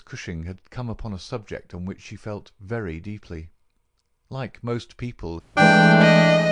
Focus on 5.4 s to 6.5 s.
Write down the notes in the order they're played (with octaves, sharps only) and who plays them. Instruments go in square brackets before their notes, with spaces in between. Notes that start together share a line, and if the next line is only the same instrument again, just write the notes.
[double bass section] E3 G#3 A3 [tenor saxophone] D4 [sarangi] G5
[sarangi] D#5